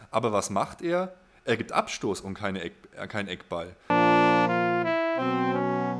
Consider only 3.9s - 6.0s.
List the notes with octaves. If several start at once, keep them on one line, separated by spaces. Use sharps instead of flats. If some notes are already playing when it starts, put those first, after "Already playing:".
Already playing: A#2 F3 D4
F4
E4
B2 F#3 C4
C#4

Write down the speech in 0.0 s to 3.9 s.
Aber was macht er? Er gibt Abstoß und keine Eck, äh, keinen Eckball.